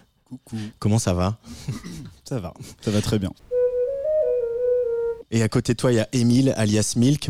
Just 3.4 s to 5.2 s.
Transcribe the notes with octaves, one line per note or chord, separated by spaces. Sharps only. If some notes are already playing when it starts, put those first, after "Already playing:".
B4
B4
C#5
D#5
B4
A#4
B4
A#4